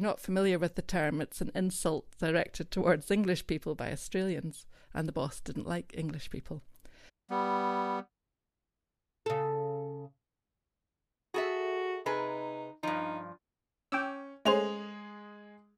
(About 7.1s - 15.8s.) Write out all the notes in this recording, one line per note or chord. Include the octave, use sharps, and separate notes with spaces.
G3 B3
C#3 A4
F#4 G#4 A4 E5
C3 D#4 G#4 B4
G2 F3 D#4
C#4 G5 D6 E6
G#3 A3 C#4 G#4 C5 F7